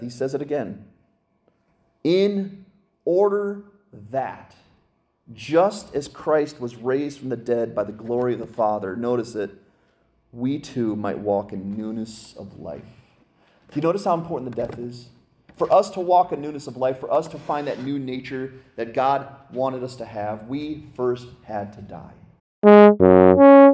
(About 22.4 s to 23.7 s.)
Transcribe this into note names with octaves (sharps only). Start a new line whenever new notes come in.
G#3
F#2
C#4